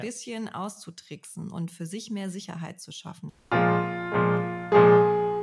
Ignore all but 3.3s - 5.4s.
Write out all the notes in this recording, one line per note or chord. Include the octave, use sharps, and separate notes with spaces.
A#2 F3 G#3 F4
A#2 F3 G#3
A#2 F3 G#3 G#4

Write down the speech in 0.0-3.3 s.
bisschen auszutricksen und für sich mehr Sicherheit zu schaffen.